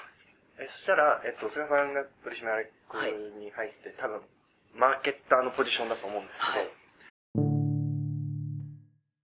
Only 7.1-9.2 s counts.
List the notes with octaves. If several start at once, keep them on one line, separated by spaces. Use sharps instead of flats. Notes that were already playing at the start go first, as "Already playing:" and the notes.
A2 D3